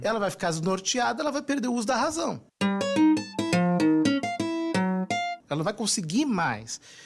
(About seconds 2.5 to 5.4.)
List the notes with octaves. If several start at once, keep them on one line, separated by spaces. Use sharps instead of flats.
G3
C#5
D#4
A5
E4
F3
D#3
C#4
F5
E4
F#3
F5